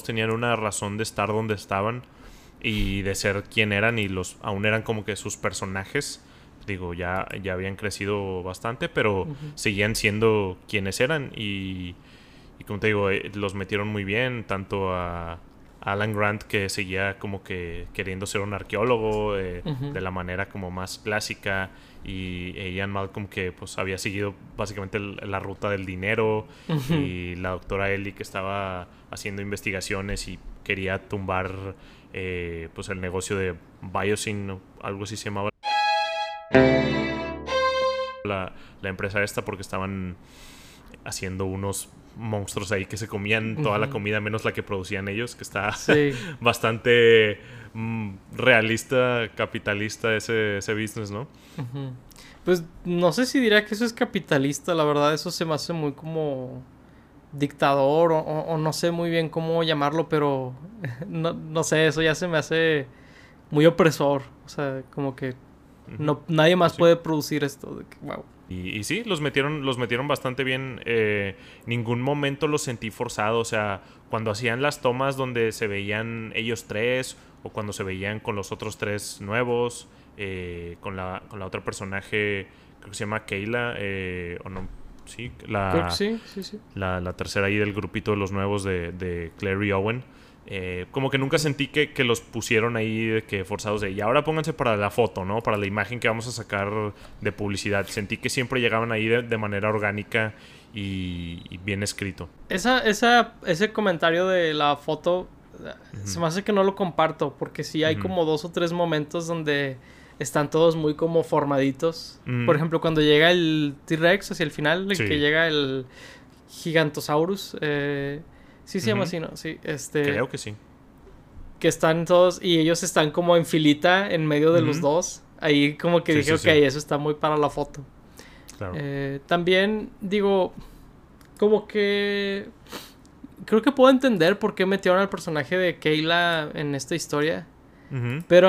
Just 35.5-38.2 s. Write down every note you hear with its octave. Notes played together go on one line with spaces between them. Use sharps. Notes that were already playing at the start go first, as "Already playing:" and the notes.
E5 G#5
D2 C3 E4
C5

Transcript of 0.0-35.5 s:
tenían una razón de estar donde estaban y de ser quien eran y los aún eran como que sus personajes digo, ya, ya habían crecido bastante, pero seguían siendo quienes eran y, y como te digo, eh, los metieron muy bien, tanto a Alan Grant que seguía como que queriendo ser un arqueólogo eh, de la manera como más clásica y Ian Malcolm que pues había seguido básicamente la ruta del dinero y la doctora Ellie que estaba haciendo investigaciones y quería tumbar eh, pues el negocio de Biosyn, algo así se llamaba